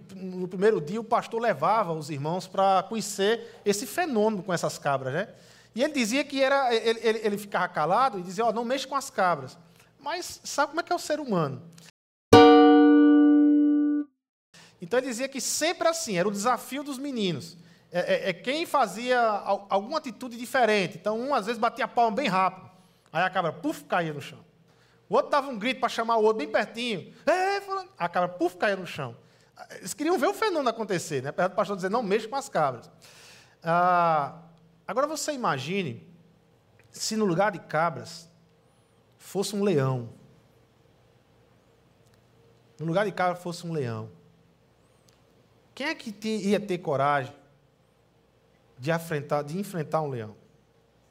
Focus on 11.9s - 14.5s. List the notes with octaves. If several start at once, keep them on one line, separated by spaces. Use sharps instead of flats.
D4 A#4 F#5